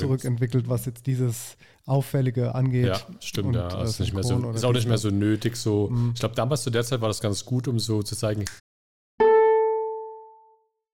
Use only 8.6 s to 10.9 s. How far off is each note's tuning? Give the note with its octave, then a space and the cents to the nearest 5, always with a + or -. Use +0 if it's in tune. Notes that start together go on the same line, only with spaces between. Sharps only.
A4 +5